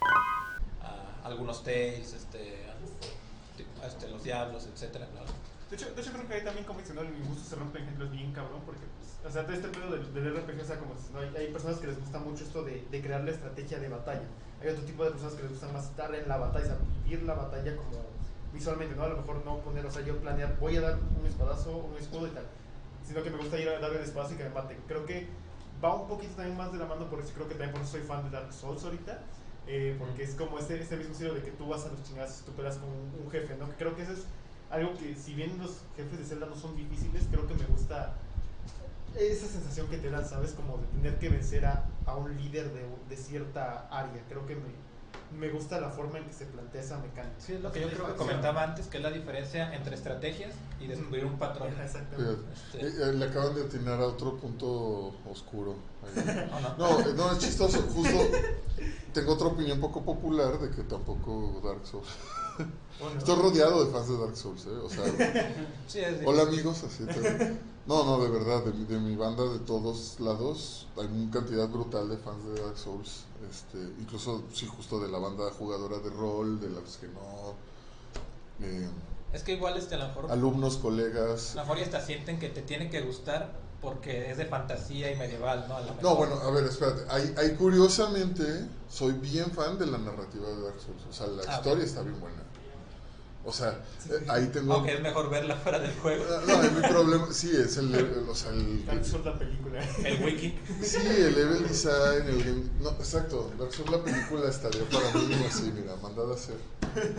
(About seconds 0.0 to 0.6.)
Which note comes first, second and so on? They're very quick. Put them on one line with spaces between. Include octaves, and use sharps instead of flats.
B5 G6 F#6 C6 D#6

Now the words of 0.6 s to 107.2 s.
ah, algunos Tales, este, este, los Diablos, etcétera, claro. De hecho, de hecho, creo que ahí también, como dice, ¿no? el gusto se rompe en ejemplos bien cabrón, porque, pues, o sea, todo este pedo del, del RPG, o sea, como hay, personas que les gusta mucho esto de, crear la estrategia de batalla. Hay otro tipo de personas que les gusta más estar en la batalla, o sea, vivir la batalla como visualmente, ¿no? A lo mejor no poner, o sea, yo planear, voy a dar un espadazo, un escudo y tal, sino que me gusta ir a darle el espadazo y que me mate. Creo que va un poquito también más de la mano, por creo que también por eso soy fan de Dark Souls ahorita. eh, porque es como este, este mismo estilo de que tú vas a los chingados y tú peleas con un, jefe, ¿no? Creo que eso es algo que si bien los jefes de Zelda no son difíciles, creo que me gusta esa sensación que te da, ¿sabes? Como de tener que vencer a, a un líder de, de cierta área. Creo que me, me gusta la forma en que se plantea esa mecánica. Sí, es lo que yo creo que comentaba antes, que es la diferencia entre estrategias y descubrir un patrón. Exactamente. Este- Eh, eh, le acaban de atinar a otro punto oscuro. ahí. ¿O no? No, eh, no, es chistoso. Justo tengo otra opinión poco popular de que tampoco Dark Souls. Bueno, Estoy rodeado de fans de Dark Souls, ¿eh? O sea, Sí, hola amigos, así te- No, no, de verdad, de, mi- de mi banda de todos lados hay una cantidad brutal de fans de Dark Souls. Este, incluso, sí, justo de la banda jugadora de rol, de las que no. eh, Es que igual este, a lo mejor, a alumnos, colegas. lo mejor ya hasta sienten que te tiene que gustar porque es de fantasía y medieval, ¿no? A lo No, bueno, a ver, espérate. Ahí, ahí curiosamente soy bien fan de la narrativa de Dark Souls. O sea, la Ah, historia está bien buena. O sea, eh, ahí tengo. Aunque es mejor verla fuera del juego. Ah, No, mi problema, sí, es el, el- o sea, el, Dark Souls la película. El wiki. sí, el level design, el game, no, exacto, Dark Souls la película estaría para mí así, mira, mandada a hacer.